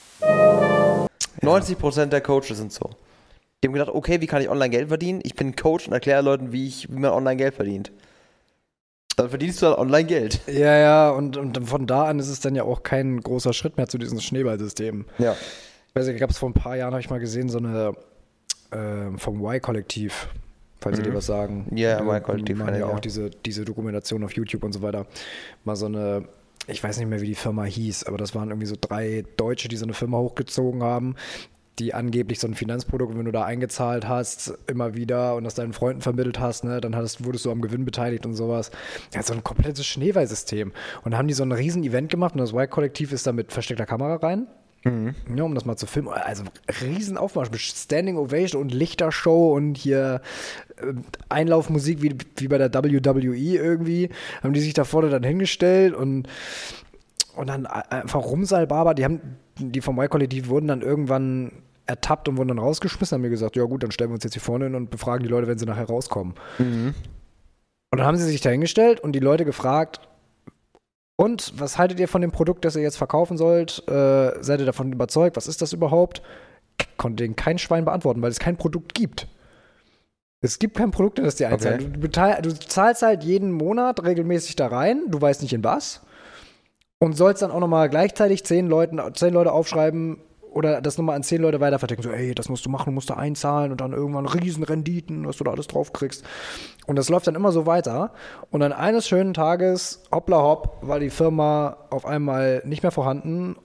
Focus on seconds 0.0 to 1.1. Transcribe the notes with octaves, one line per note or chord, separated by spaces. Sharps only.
G2 D3 F3 G#3 D#5
D5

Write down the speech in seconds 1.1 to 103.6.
90% der Coaches sind so. Die haben gedacht, okay, wie kann ich online Geld verdienen? Ich bin Coach und erkläre Leuten, wie, ich, wie man online Geld verdient. Dann verdienst du halt online Geld. Ja, ja, und, und von da an ist es dann ja auch kein großer Schritt mehr zu diesem Schneeballsystem. Ja. Ich weiß nicht, gab es vor ein paar Jahren, habe ich mal gesehen, so eine ähm, vom Y-Kollektiv, falls sie dir was sagen. Mhm. Ja, ja, Die Y-Kollektiv ja ich, auch ja. diese, diese Dokumentation auf YouTube und so weiter. Mal so eine, ich weiß nicht mehr, wie die Firma hieß, aber das waren irgendwie so drei Deutsche, die so eine Firma hochgezogen haben, die angeblich so ein Finanzprodukt, wenn du da eingezahlt hast, immer wieder und das deinen Freunden vermittelt hast, ne, dann hattest, wurdest du am Gewinn beteiligt und sowas. Ja, so ein komplettes Schneeballsystem. Und da haben die so ein riesen Event gemacht und das Y-Kollektiv ist da mit versteckter Kamera rein. Ja, um das mal zu filmen. Also riesen Aufmarsch mit Standing Ovation und Lichtershow und hier äh, Einlaufmusik wie, wie bei der WWE irgendwie. Haben die sich da vorne dann hingestellt und, und dann einfach rumsalbaber. Die haben, die vom Y-Kollektiv wurden dann irgendwann ertappt und wurden dann rausgeschmissen. Haben mir gesagt, ja gut, dann stellen wir uns jetzt hier vorne hin und befragen die Leute, wenn sie nachher rauskommen. Und dann haben sie sich da hingestellt und die Leute gefragt, und was haltet ihr von dem Produkt, das ihr jetzt verkaufen sollt? Äh, seid ihr davon überzeugt? Was ist das überhaupt? Konnte denen kein Schwein beantworten, weil es kein Produkt gibt. Es gibt kein Produkt, das dir einzahlt. Okay. Du, du zahlst halt jeden Monat regelmäßig da rein, du weißt nicht in was. Und sollst dann auch nochmal gleichzeitig zehn, Leuten, zehn Leute aufschreiben oder das nochmal an zehn Leute weiterverticken. So, ey, das musst du machen, du musst da einzahlen und dann irgendwann Riesenrenditen, was du da alles drauf kriegst. Und das läuft dann immer so weiter. Und dann eines schönen Tages, hoppla hopp, war die Firma auf einmal nicht mehr vorhanden,